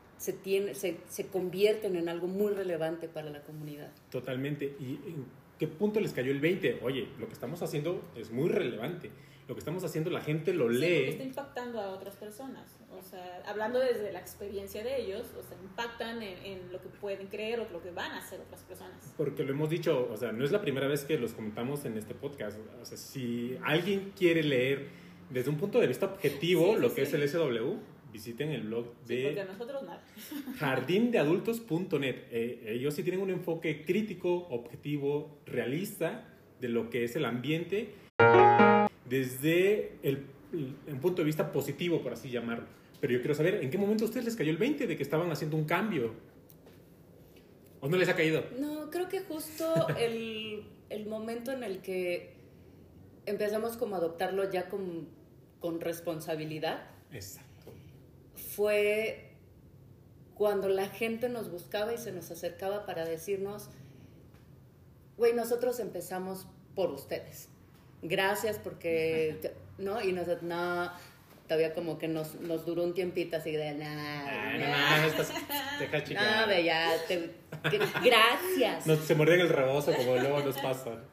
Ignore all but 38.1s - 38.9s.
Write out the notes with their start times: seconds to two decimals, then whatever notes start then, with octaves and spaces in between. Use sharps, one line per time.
38.20 A#2 A#4
38.34 F#4
38.39 G#4
38.59 G#3 A#4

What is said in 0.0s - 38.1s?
se, tiene, se, se convierten en algo muy relevante para la comunidad. Totalmente. ¿Y qué punto les cayó el 20? Oye, lo que estamos haciendo es muy relevante. Lo que estamos haciendo la gente lo Sí, porque está lee. impactando a otras personas. O sea, hablando desde la experiencia de ellos, o sea, impactan en, en lo que pueden creer o lo que van a hacer otras personas. Porque lo hemos dicho, o sea, no es la primera vez que los comentamos en este podcast. O sea, si alguien quiere leer desde un punto de vista objetivo Sí, sí, lo que es el SW, visiten el blog Sí, porque a de nosotros nada. jardindeadultos.net. Eh, ellos sí tienen un enfoque crítico, objetivo, realista de lo que es el ambiente